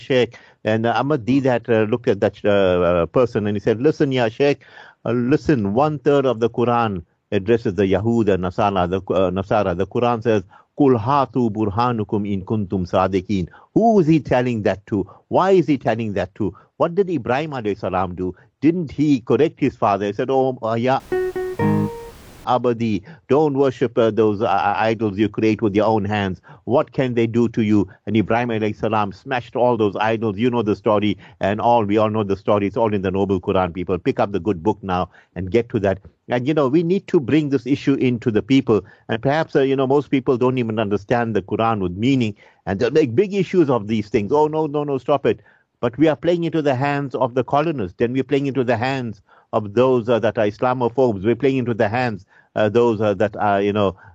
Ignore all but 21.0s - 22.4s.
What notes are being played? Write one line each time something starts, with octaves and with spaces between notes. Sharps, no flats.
F#4
F#4
G#2 D#3 G#3 A#4